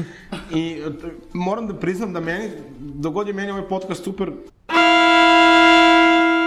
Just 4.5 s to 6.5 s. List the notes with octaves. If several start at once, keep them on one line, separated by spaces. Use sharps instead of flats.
E4 F5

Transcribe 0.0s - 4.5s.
I moram da priznam da meni, dogod je meni ovaj podcast super,